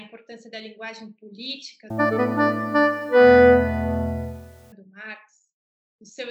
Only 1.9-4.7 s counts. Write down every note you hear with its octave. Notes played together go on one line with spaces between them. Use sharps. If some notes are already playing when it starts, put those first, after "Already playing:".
Already playing: A2 A3
D4 D5
A4
B3 B4
D4 D5
D4 D5
E2 B2 A3 B3 B4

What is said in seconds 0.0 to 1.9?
importância da linguagem política